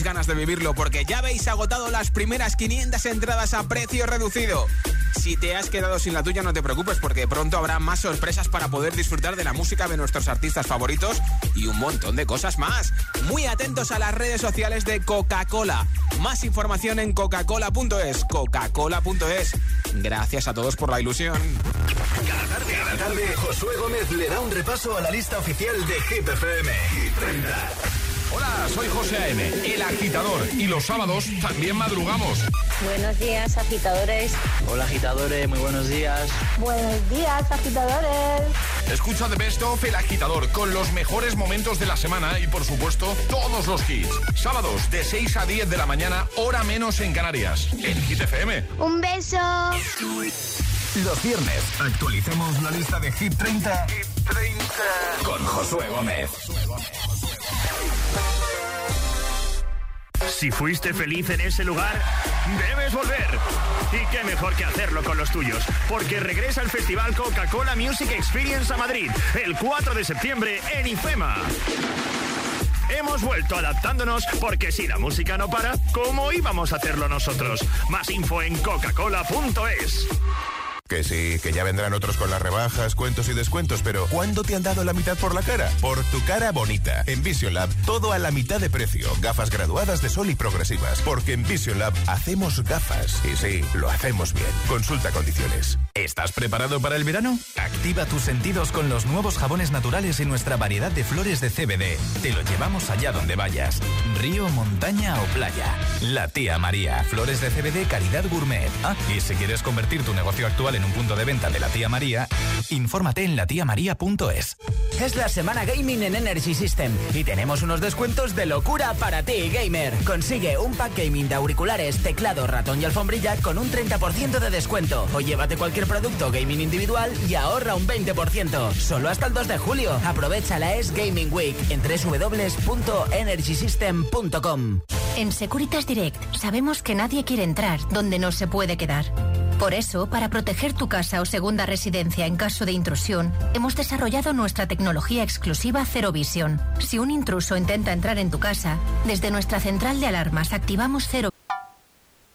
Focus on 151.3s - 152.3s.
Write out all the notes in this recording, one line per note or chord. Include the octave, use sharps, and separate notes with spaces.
F#5 G5 B5 D6 F6 A6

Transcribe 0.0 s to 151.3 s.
ganas de vivirlo porque ya habéis agotado las primeras 500 entradas a precio reducido. Si te has quedado sin la tuya no te preocupes porque pronto habrá más sorpresas para poder disfrutar de la música de nuestros artistas favoritos y un montón de cosas más. Muy atentos a las redes sociales de Coca-Cola. Más información en coca-cola.es. Coca-Cola.es. Gracias a todos por la ilusión. Cada tarde, cada tarde, Josué Gómez le da un repaso a la lista oficial de Hit FM. Hit 30. Hola, soy José A.M., el agitador, y los sábados también madrugamos. Buenos días, agitadores. Hola, agitadores, muy buenos días. Buenos días, agitadores. Escucha de Best of El Agitador con los mejores momentos de la semana y, por supuesto, todos los hits. Sábados de 6 a 10 de la mañana, hora menos en Canarias. En Hit FM. Un beso. Los viernes actualicemos la lista de Hit 30, Hit 30. con Josué Gómez. Si fuiste feliz en ese lugar, debes volver. Y qué mejor que hacerlo con los tuyos, porque regresa el Festival Coca-Cola Music Experience a Madrid el 4 de septiembre en IFEMA. Hemos vuelto adaptándonos porque si la música no para, ¿cómo íbamos a hacerlo nosotros? Más info en coca-cola.es. Que sí, que ya vendrán otros con las rebajas, cuentos y descuentos, pero ¿cuándo te han dado la mitad por la cara? Por tu cara bonita. En Vision Lab, todo a la mitad de precio. Gafas graduadas de sol y progresivas. Porque en Vision Lab hacemos gafas. Y sí, lo hacemos bien. Consulta condiciones. ¿Estás preparado para el verano? Activa tus sentidos con los nuevos jabones naturales y nuestra variedad de flores de CBD. Te lo llevamos allá donde vayas. Río, montaña o playa. La tía María. Flores de CBD calidad gourmet. Ah, y si quieres convertir tu negocio actual en un punto de venta de la tía María, infórmate en latiamaría.es. Es la semana gaming en Energy System y tenemos unos descuentos de locura para ti, gamer. Consigue un pack gaming de auriculares, teclado, ratón y alfombrilla con un 30% de descuento. O llévate cualquier producto gaming individual y ahorra un 20%. Solo hasta el 2 de julio. Aprovecha la Es Gaming Week en www.energysystem.com. En Securitas Direct sabemos que nadie quiere entrar donde no se puede quedar. Por eso, para proteger tu casa o segunda residencia en caso de intrusión, hemos desarrollado nuestra tecnología exclusiva Zero Vision. Si un intruso intenta entrar en tu casa, desde nuestra central de alarmas activamos Zero